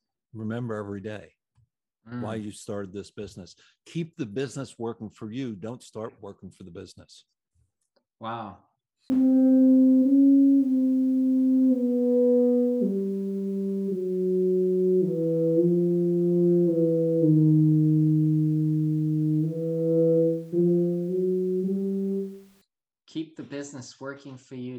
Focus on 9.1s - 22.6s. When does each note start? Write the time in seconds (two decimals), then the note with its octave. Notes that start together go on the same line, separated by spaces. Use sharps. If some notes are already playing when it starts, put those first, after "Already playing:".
Already playing: C4
10.05 C#4
10.60 C4
11.71 B3
12.82 G3
13.91 F#3
15.02 E3
15.57 F3
16.68 E3
17.22 D#3
19.43 E3
20.53 F3
21.09 F#3
21.63 G3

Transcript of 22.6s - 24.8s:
Keep the business working for you.